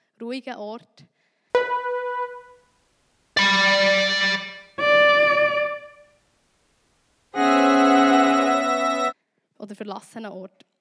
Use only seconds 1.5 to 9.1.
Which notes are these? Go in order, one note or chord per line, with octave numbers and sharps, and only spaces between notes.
B4
D5 B5
D5
B3 C#4 G#4 C5 E5 F#5 A#6